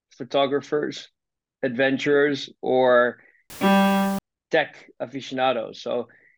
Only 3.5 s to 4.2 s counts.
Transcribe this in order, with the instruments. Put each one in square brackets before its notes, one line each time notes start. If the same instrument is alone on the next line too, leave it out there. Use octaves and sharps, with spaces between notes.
[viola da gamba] G3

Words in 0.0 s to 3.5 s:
photographers, adventurers, or